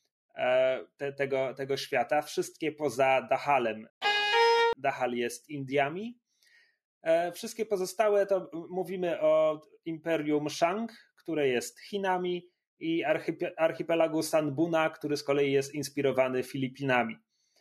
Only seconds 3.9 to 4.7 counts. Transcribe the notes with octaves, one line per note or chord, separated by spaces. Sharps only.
G#4
A#4